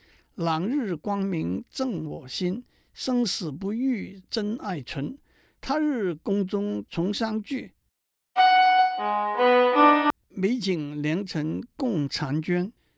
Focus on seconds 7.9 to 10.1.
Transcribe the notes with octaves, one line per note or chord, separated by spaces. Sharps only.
F#5
G#3
B3 B4
D4 D#4